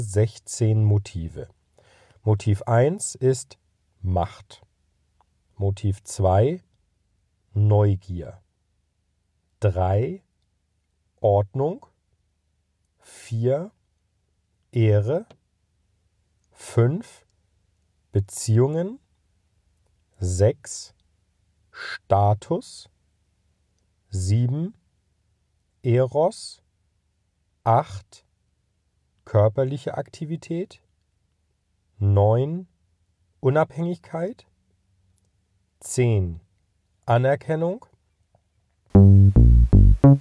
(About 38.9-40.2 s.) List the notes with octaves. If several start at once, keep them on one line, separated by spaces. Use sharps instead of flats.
G2
A#1
G1
C#3